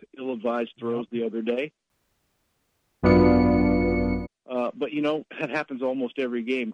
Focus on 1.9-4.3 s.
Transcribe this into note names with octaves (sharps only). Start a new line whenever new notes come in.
G#1 F#2 B3 D4 F4 C#7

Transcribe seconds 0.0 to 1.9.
ill-advised throws the other day.